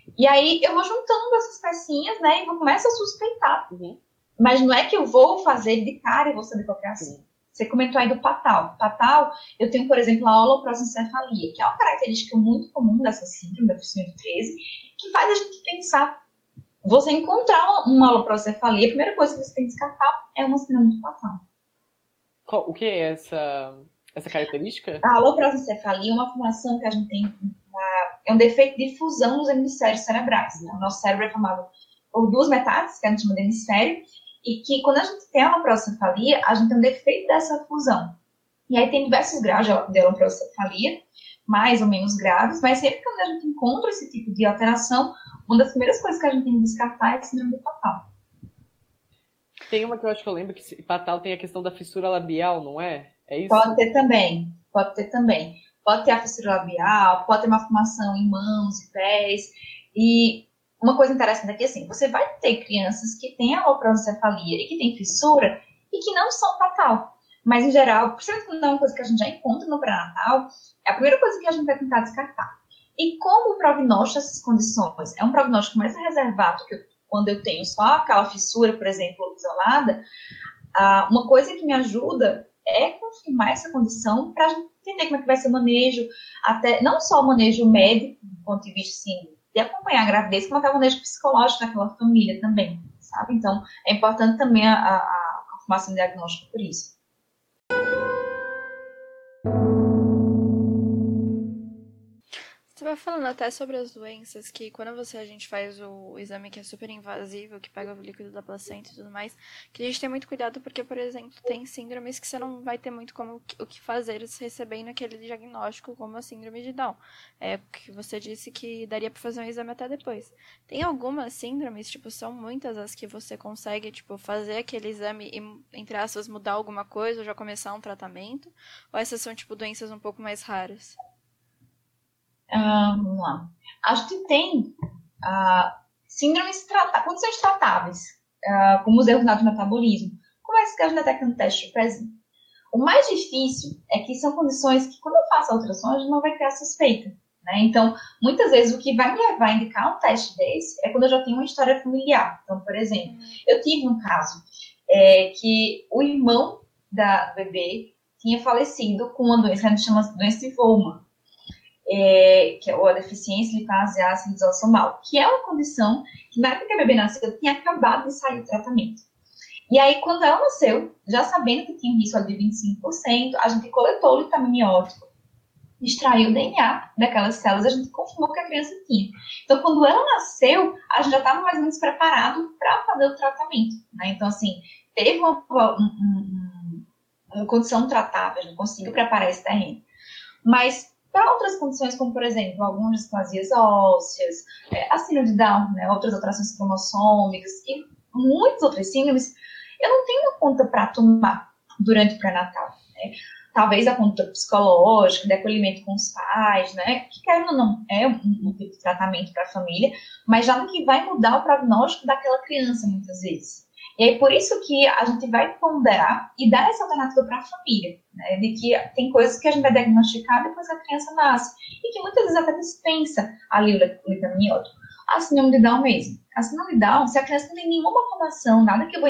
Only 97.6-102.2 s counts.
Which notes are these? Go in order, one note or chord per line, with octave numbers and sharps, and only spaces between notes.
B4
C5
G#2 A3 B3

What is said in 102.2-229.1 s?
Você vai falando até sobre as doenças que quando você a gente faz o, exame que é super invasivo, que pega o líquido da placenta e tudo mais, que a gente tem muito cuidado porque, por exemplo, tem síndromes que você não vai ter muito como o que fazer recebendo aquele diagnóstico como a síndrome de Down. É que você disse que daria para fazer um exame até depois. Tem algumas síndromes, tipo, são muitas as que você consegue, tipo, fazer aquele exame e, entre aspas, mudar alguma coisa ou já começar um tratamento? Ou essas são, tipo, doenças um pouco mais raras? Uh, vamos lá. A gente tem uh, síndromes, condições tratáveis, uh, como os erros de metabolismo. Como é que a gente detecta no teste de pezinho? O mais difícil é que são condições que, quando eu faço a ultrassom, a gente não vai a suspeita. Né? Então, muitas vezes, o que vai me levar a indicar um teste desse é quando eu já tenho uma história familiar. Então, por exemplo, eu tive um caso é, que o irmão da bebê tinha falecido com uma doença que a gente chama doença de Volman é, que é a deficiência lipase ácida desossomal, que é uma condição que na época que a bebê nasceu tinha acabado de sair do tratamento. E aí, quando ela nasceu, já sabendo que tinha um risco de 25%, a gente coletou o vitaminiótico, extraiu o DNA daquelas células, a gente confirmou que a criança tinha. Então, quando ela nasceu, a gente já estava mais ou menos preparado para fazer o tratamento. Né? Então, assim, teve uma, uma, uma, uma condição tratável, a gente conseguiu preparar esse terreno. Mas para outras condições, como por exemplo, algumas displasias ósseas, é, a síndrome de Down, né, outras alterações cromossômicas e muitas outras síndromes, eu não tenho uma conta para tomar durante o pré-natal. Né? Talvez a conta psicológica, de acolhimento com os pais, né? Que querendo ou não, é um, um tipo de tratamento para a família, mas já no que vai mudar o prognóstico daquela criança, muitas vezes. E aí, por isso que a gente vai ponderar e dar essa alternativa para a família, né? De que tem coisas que a gente vai diagnosticar depois que a criança nasce. E que muitas vezes até dispensa ali o litamiótico. A síndrome de Down mesmo. A síndrome de Down, se a criança não tem nenhuma formação, nada que eu vou